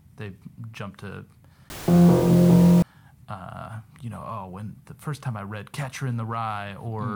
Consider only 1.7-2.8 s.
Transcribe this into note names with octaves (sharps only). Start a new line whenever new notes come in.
F2
F1
F1
F1